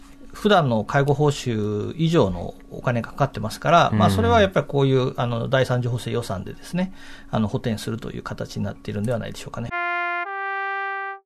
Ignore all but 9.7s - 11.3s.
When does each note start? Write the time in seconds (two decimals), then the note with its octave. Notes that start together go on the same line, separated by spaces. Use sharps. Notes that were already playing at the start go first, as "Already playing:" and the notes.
Already playing: F4
10.26 G4